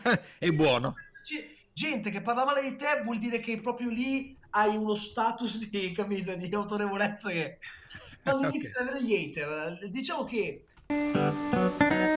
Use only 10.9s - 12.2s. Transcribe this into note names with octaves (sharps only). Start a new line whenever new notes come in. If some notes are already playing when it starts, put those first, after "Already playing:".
Already playing: D4
D3 G3 B3
F#3 B3
D4
F#3 B3 D#4